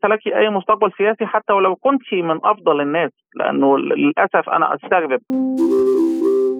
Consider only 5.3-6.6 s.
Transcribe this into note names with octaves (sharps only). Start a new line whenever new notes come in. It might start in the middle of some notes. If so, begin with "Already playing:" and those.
Already playing: C4
E4
G4
G4
E4
G4